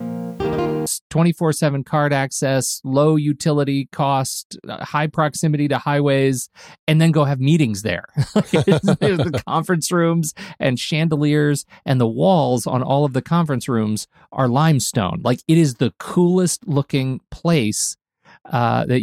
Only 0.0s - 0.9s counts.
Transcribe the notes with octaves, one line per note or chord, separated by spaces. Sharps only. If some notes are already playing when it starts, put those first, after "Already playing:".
Already playing: A#2 F3 A#3
D#2 D#3 G3 A#3 G4
D#4
F4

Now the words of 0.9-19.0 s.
twenty four seven card access, low utility cost, uh, high proximity to highways, and then go have meetings there. There's the conference rooms and chandeliers, and the walls on all of the conference rooms are limestone. Like it is the coolest looking place uh, that